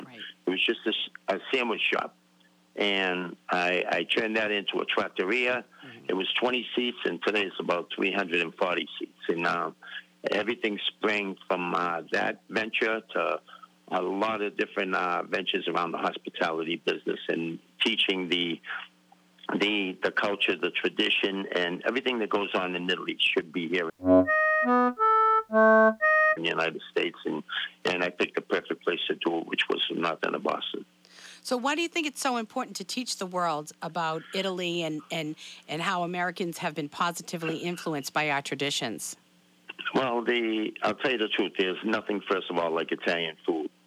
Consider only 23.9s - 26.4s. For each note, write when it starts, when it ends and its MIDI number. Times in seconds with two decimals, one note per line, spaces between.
24.02 24.19 42
24.27 24.64 75
24.65 24.88 59
24.99 25.39 69
25.52 25.88 57
26.02 26.32 75